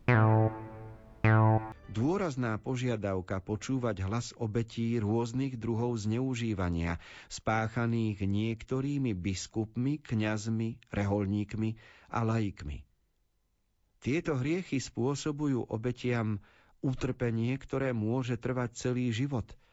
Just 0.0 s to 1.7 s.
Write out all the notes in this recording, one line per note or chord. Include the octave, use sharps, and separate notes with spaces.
B2
A2
A2